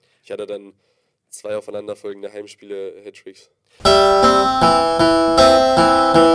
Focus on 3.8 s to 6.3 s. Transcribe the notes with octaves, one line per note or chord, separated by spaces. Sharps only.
G3 E5
C4
E3
E3
C4 E5
E3
E3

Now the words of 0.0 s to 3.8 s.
Ich hatte dann zwei aufeinanderfolgende Heimspiele Hattricks